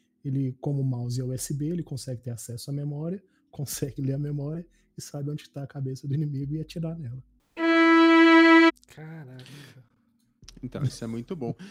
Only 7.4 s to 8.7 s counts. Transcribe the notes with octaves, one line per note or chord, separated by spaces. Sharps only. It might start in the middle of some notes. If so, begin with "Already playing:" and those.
E4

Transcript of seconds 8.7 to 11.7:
Caraca. Então, isso é muito bom.